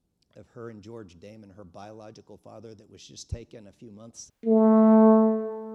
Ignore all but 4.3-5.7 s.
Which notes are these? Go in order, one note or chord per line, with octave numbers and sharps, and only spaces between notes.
A3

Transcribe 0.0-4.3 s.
of her and George Damon, her biological father, that was just taken a few months